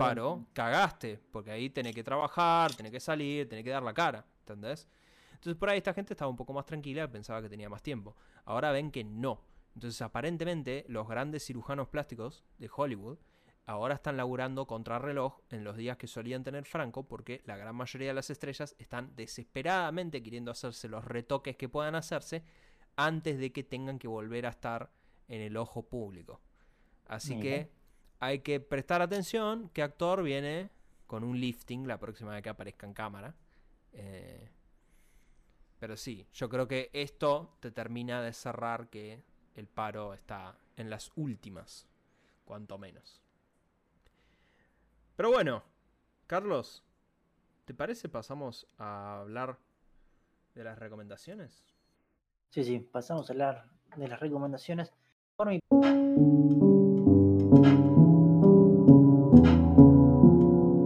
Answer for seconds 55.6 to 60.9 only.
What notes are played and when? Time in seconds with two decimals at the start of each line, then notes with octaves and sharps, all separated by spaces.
55.71 C#4
56.16 D3
56.61 G3
57.06 G2
57.52 C#3
57.97 E3
58.42 G3
58.88 C#3
59.32 E2
59.78 C#3
60.23 F3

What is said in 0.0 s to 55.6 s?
paro, cagaste. Porque ahí tenés que trabajar, tenés que salir, tenés que dar la cara. ¿Entendés? Entonces por ahí esta gente estaba un poco más tranquila, pensaba que tenía más tiempo. Ahora ven que no. Entonces aparentemente los grandes cirujanos plásticos de Hollywood ahora están laburando contrarreloj en los días que solían tener Franco, porque la gran mayoría de las estrellas están desesperadamente queriendo hacerse los retoques que puedan hacerse antes de que tengan que volver a estar en el ojo público. Así que hay que prestar atención que actor viene con un lifting la próxima vez que aparezca en cámara. Eh, pero sí, yo creo que esto te termina de cerrar que el paro está en las últimas, cuanto menos. Pero bueno, Carlos, ¿te parece pasamos a hablar de las recomendaciones? Sí, sí, pasamos a hablar de las recomendaciones. Por mi